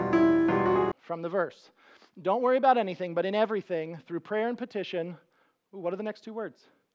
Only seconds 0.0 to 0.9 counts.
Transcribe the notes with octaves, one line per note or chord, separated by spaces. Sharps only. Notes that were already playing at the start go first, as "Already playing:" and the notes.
Already playing: E2 B2 G3 F4
E4
E2 B2 G3 F4
F#4
G#4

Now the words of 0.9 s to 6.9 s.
From the verse. Don't worry about anything, but in everything, through prayer and petition, ooh, what are the next two words?